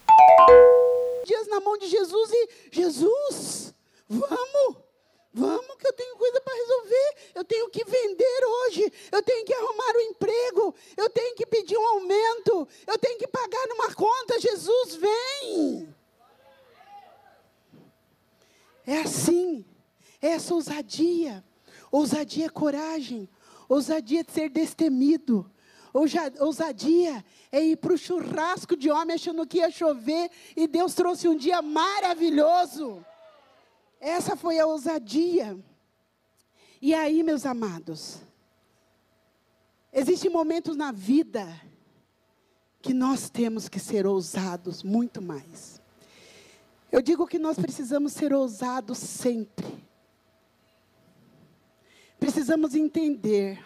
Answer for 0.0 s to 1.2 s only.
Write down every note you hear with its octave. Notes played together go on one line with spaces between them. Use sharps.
A5
F#5
E5
C6
B4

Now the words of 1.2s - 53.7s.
dias na mão de Jesus e Jesus, vamos. Vamos que eu tenho coisa para resolver. Eu tenho que vender hoje. Eu tenho que arrumar um emprego. Eu tenho que pedir um aumento. Eu tenho que pagar numa conta. Jesus vem. É assim. É essa ousadia. Ousadia é coragem. Ousadia é ser destemido. Ousadia é ir para o churrasco de homem achando que ia chover e Deus trouxe um dia maravilhoso. Essa foi a ousadia. E aí, meus amados, existem momentos na vida que nós temos que ser ousados muito mais. Eu digo que nós precisamos ser ousados sempre. Precisamos entender,